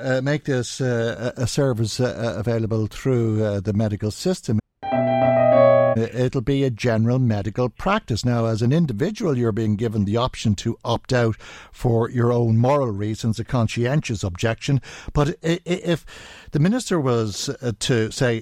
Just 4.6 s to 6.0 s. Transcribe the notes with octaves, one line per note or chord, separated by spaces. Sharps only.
G5
B2 E5
G5
B2 E5
D#5
B2 C#5